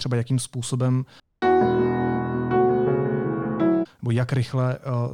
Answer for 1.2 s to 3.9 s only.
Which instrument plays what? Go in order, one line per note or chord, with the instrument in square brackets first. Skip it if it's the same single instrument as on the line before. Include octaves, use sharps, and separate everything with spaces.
[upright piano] E2 F#4
E1
B2
E2
B2
B2
D2 F#4
D2
C#3
D2
E3
D2
F#3 E4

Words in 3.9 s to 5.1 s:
nebo jak rychle uh,